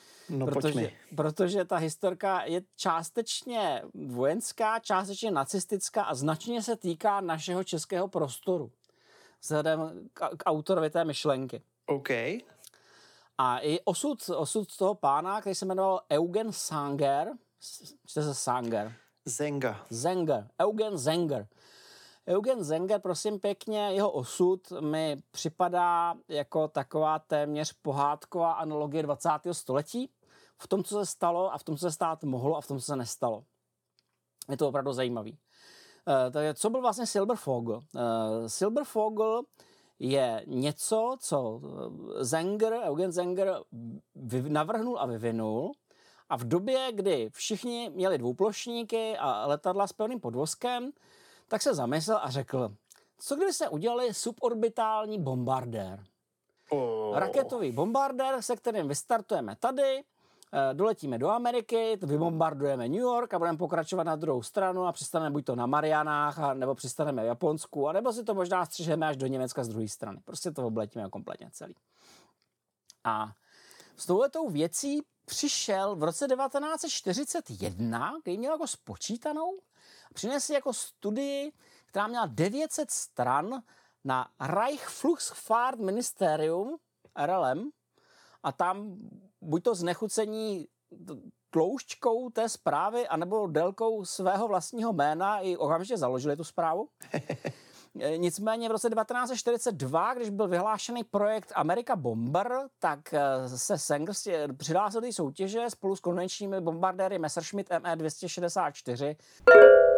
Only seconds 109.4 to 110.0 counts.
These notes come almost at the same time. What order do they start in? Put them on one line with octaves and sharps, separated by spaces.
B4 E5 G#4 D5 C5